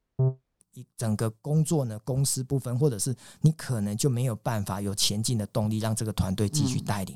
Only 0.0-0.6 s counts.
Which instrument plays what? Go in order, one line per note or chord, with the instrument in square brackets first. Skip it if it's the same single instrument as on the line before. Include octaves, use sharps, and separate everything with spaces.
[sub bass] C3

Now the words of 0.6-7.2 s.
一整个工作呢，公司部分，或者是你可能就没有办法有前进的动力，让这个团队继续带领。